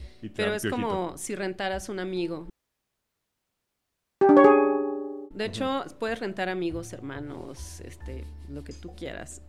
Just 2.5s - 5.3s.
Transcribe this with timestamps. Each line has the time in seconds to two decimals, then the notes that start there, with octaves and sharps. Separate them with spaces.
4.21 G4
4.29 D4
4.37 C#5
4.44 G#4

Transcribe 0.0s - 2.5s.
Pero es piojito. como si rentaras un amigo.